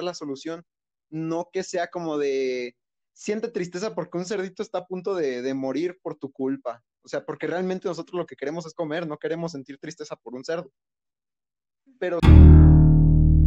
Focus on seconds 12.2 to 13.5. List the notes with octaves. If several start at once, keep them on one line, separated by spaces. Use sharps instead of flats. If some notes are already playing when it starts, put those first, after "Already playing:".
D#1 D#3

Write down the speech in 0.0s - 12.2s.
la solución, no que sea como de, siente tristeza porque un cerdito está a punto de, de morir por tu culpa. O sea, porque realmente nosotros lo que queremos es comer, no queremos sentir tristeza por un cerdo. Pero